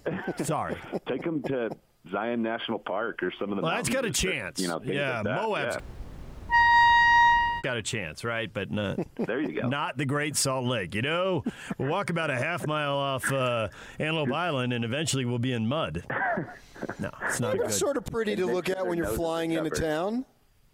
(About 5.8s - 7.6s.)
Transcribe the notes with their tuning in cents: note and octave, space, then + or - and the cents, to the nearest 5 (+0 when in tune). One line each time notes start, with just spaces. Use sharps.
A#5 +20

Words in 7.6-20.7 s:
got a chance, right? But not, there you go. Not the Great Salt Lake. You know, we'll walk about a half mile off uh, Antelope Island, and eventually we'll be in mud. No, it's not. It's sort of pretty to look at when you're flying into town.